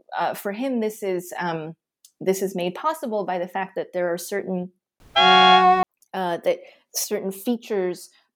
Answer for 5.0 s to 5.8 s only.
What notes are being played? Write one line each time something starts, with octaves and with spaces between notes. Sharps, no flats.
F#3 F#4 F5 G#5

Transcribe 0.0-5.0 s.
uh, for him, this is um, this is made possible by the fact that there are certain